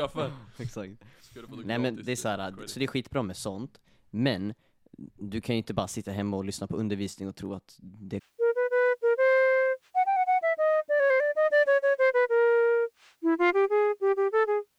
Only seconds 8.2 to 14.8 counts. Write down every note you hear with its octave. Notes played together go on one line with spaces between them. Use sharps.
A#4
B4
B4
A#4
C5
F#5
G5
F#5
F#5
E5
D#5
D5
C#5
C5
D5
D#5
D5
C#5
C#5
C5
B4
A#4
E4
F4
G4
G#4
G4
G4
A4
G#4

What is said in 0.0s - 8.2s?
skaffa en. Exakt. Nej men det är så här, så det är skitbra med sånt, men du kan ju inte bara sitta hemma och lyssna på undervisning och tro att det